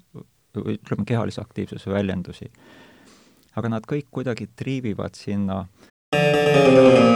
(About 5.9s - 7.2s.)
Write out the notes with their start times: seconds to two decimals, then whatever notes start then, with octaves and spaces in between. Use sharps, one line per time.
6.13 D3
6.34 D3
6.46 D3
6.54 C#3
6.66 C3
6.76 C3
6.86 B2
6.96 A#2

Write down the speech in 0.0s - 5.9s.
ütleme, kehalise aktiivsuse väljendusi aga nad kõik kuidagi triivivad sinna